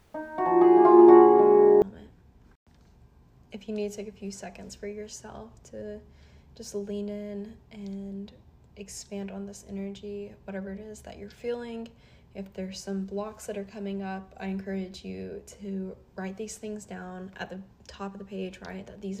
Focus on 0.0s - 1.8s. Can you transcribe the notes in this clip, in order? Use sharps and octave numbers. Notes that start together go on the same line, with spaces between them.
D#4
F#4
F3
G#4
A#3
F4
G#4
D3 F#4
G#3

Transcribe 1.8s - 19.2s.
moment if you need to take a few seconds for yourself to just lean in and expand on this energy, whatever it is that you're feeling. If there's some blocks that are coming up, I encourage you to write these things down at the top of the page, right? That these